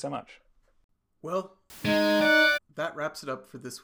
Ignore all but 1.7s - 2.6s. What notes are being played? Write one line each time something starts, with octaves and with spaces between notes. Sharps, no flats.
G#3 D#4
D5 F#5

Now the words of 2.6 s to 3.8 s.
that wraps it up for this